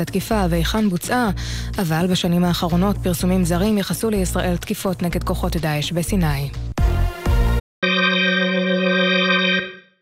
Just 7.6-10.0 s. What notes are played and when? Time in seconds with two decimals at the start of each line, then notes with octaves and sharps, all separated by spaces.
7.83 F#3 C5 D6 D#6 G6 A#6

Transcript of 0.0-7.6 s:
התקיפה והיכן בוצעה, אבל בשנים האחרונות פרסומים זרים יחסו לישראל תקיפות נגד כוחות דאעש בסיני.